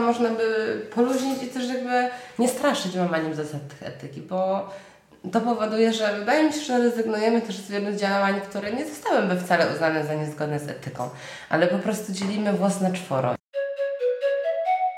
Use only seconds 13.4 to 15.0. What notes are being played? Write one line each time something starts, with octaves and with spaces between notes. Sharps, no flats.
C#5
C#5
B4
C#5
E5
F#5